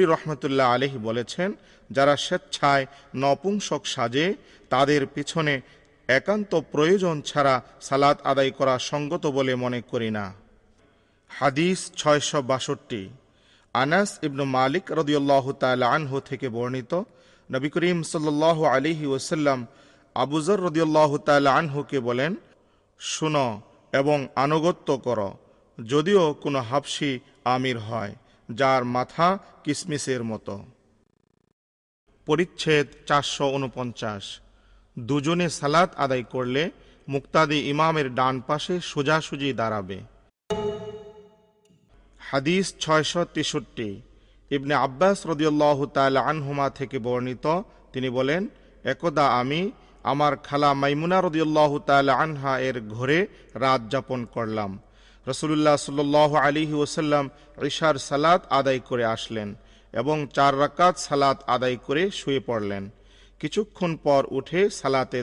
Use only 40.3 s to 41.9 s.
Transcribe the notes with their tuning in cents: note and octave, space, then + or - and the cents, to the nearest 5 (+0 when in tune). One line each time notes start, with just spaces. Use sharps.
A3 -45 G#4 +0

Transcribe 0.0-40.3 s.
রহমতুল্লাহ আলিহ বলেছেন, যারা স্বেচ্ছায় নপুংসক সাজে, তাদের পিছনে একান্ত প্রয়োজন ছাড়া সালাত আদায় করা সঙ্গত বলে মনে করি না। হাদিস ছয়শো বাষট্টি। আনাস ইবনু মালিক রদিউল্লাহ তাল আনহু থেকে বর্ণিত নবী করিম সাল্লাহ আলিহি ওসাল্লাম আবুজর রদিউল্লাহ তাল আনহুকে বলেন, শুনো এবং আনুগত্য করো, যদিও কোনো হাফসি আমির হয় যার মাথা কিসমিসের মতো। পরিচ্ছেদ চারশো উনপঞ্চাশ। দুজনে সালাত আদায় করলে মুক্তাদি ইমামের ডান পাশে সোজাসুজি দাঁড়াবে।